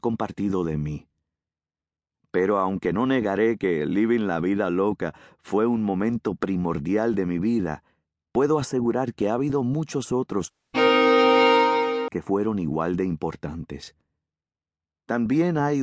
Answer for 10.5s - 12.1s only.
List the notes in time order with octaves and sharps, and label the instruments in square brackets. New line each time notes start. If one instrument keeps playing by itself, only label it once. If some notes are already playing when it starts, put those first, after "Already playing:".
[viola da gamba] C4 D#4 A#4